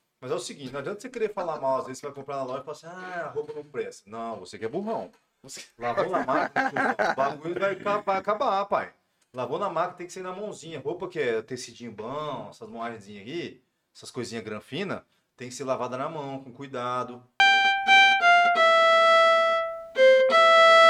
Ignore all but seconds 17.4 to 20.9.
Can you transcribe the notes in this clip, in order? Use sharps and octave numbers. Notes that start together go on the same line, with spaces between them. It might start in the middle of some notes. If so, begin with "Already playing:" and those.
Already playing: G5
G5
F5
E5
C5
E5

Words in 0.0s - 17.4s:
Mas é o seguinte, não adianta você querer falar mal, às vezes você vai comprar na loja e fala assim, ah, a roupa não presta. Não, você que é burrão. Você- Lavou na máquina, o bagulho vai, vai acabar, pai. Lavou na máquina, tem que ser na mãozinha. Roupa que é tecidinho bom, essas moagenzinhas aí, essas coisinhas granfina, tem que ser lavada na mão, com cuidado.